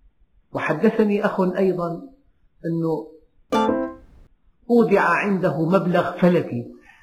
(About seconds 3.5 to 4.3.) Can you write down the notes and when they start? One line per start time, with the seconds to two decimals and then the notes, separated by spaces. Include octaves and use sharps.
3.52 A3 C4 D5 F5 A5
3.68 C4 E4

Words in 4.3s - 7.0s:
أودع عنده مبلغ فلكي